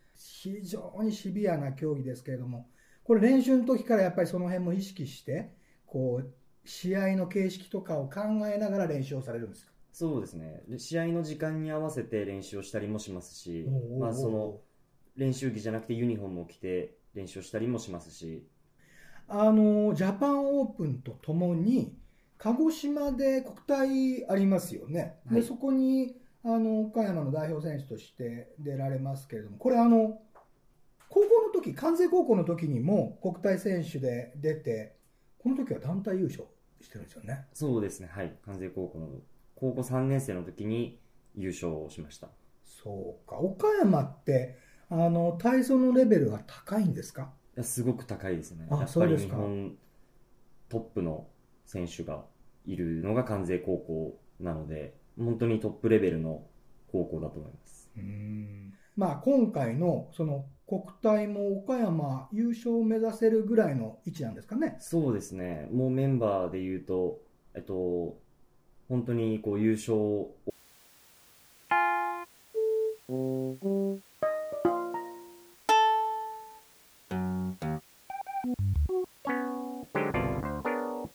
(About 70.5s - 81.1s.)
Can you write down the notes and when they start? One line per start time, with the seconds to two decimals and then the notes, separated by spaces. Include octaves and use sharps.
71.71 F4 G#5
72.55 A4
73.09 C3
73.63 G3
74.23 D#5
74.52 D5
74.65 F4
74.94 A#5
75.69 A4
77.11 F#2
77.62 D#2
78.10 G5
78.27 G5
78.44 B3
78.59 G2
78.76 D2
78.89 F#4
79.25 B3 C#4 C#5
79.95 D3 F#3 G#3 D#4 G4 C5
80.14 G1 C2 B2 F4 D5 A5
80.43 D2 C5
80.65 B3 D4 G#4 A#4 C#5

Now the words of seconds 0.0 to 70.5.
非常にシビアな競技ですけれども、これ練習の時からやっぱりその辺も意識して、こう、試合の形式とかを考えながら練習をされるんですか？そうですね。で試合の時間に合わせて練習をしたりもしますし、まあ、その練習着じゃなくてユニフォームを着て練習をしたりもしますし。あのジャパンオープンとともに鹿児島で国体ありますよね、はい、でそこにあの岡山の代表選手として出られますけれどもこれあの高校の時関西高校の時にも国体選手で出てこの時は団体優勝してるんですよね。そうですね。はい。関西高校の 高校3年生の時に 優勝しました。そうか。岡山ってあの体操のレベルは高いんですか？いやすごく高いですね。やっぱり日本トップの選手がいるのが関西高校なので本当にトップレベルの高校だと思います。うん。まあ今回のその国体も岡山優勝を目指せるぐらいの位置なんですかねそうですねもうメンバーでいうとえっと本当にこう優勝を